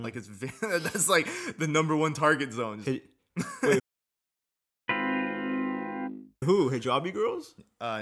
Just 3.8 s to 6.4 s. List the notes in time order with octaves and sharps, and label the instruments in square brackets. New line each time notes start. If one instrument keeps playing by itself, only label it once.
[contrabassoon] G#1 [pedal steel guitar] C4 F4 B4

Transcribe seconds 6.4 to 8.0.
who? Hijabi girls? Uh,